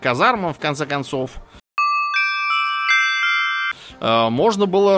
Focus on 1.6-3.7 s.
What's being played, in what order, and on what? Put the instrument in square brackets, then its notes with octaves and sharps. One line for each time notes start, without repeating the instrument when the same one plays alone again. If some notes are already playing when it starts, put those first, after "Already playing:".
[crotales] D6
G6 D7
E6
G6 C7 E7
F6